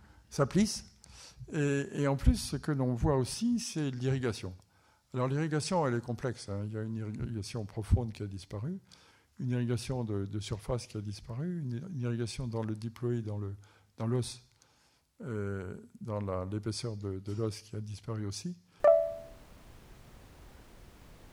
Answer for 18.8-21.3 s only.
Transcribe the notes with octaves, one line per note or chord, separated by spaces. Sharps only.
D5 E5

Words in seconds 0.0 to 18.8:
ça plisse. Et, en plus, ce que l'on voit aussi, c'est l'irrigation. Alors, l'irrigation, elle est complexe. Hein. Il y a une irrigation profonde qui a disparu une irrigation de, surface qui a disparu, une, irrigation dans le diploïde, dans l'os, dans, l'os, euh, dans l'épaisseur de, l'os qui a disparu aussi,